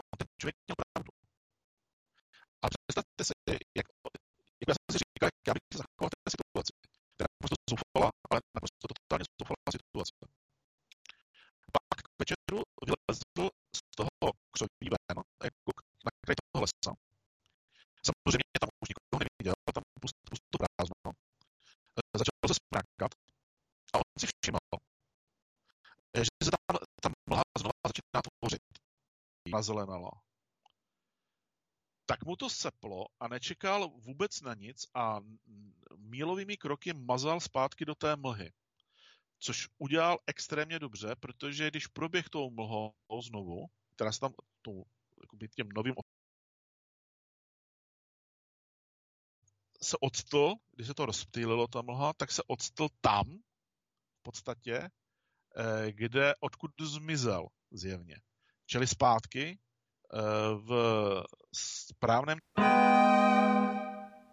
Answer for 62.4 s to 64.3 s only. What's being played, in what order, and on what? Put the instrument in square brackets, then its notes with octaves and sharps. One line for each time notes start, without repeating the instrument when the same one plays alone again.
[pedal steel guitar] G#3 B3 B4 [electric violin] D#5 G5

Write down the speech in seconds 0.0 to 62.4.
on ten člověk měl pravdu. A představte si, jak já jsem si říkal, jak já bych se zachoval té situaci. Která prostě zoufala, ale naprosto totálně zoufala situace. Pak k večeru vylezl z toho křoví ven, jako na kraj toho lesa. Samozřejmě tam už nikoho neviděl, tam pusto, pusto prázdno. Začal se sprákat a on si všiml, že se tam, tam mlha znova začíná tvořit. Nazelenala tak mu to seplo a nečekal vůbec na nic a mílovými kroky mazal zpátky do té mlhy. Což udělal extrémně dobře, protože když proběh tou mlhou znovu, která se tam tou, těm novým se odstl, když se to rozptýlilo ta mlha, tak se odstl tam, v podstatě, eh, kde, odkud zmizel zjevně. Čili zpátky v správném